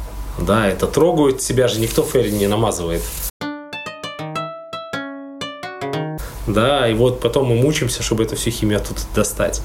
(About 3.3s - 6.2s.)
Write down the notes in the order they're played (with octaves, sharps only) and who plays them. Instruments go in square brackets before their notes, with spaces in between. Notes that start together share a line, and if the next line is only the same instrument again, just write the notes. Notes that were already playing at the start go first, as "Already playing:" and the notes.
[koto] D4
A5
D#5
D5
D#3
E5
E5
C#4
D5
F#4
C#3
D#3